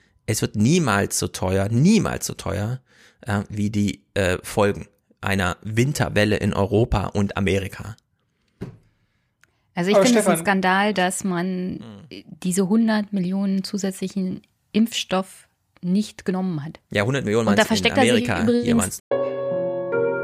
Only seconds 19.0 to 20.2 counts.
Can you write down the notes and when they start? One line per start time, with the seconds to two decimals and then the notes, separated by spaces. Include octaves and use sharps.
19.11 C3 C#5
19.51 F3
19.92 C3 A#4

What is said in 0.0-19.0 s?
es wird niemals so teuer, niemals so teuer, äh, wie die äh, Folgen einer Winterwelle in Europa und Amerika. Also ich finde es ein Skandal, dass man diese 100 Millionen zusätzlichen Impfstoff nicht genommen hat. Ja, 100 Millionen Und da in versteckt er sich Amerika, waren es übrigens